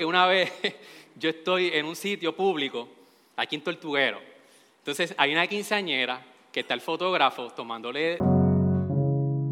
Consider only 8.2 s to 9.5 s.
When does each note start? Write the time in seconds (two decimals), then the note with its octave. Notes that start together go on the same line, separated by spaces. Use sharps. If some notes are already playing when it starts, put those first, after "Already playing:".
Already playing: F#2 C#3 G#3 B3 F#4
8.89 C#3 E3 G#3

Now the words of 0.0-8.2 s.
una vez yo estoy en un sitio público, aquí en Tortuguero, entonces hay una quinceañera que está el fotógrafo tomándole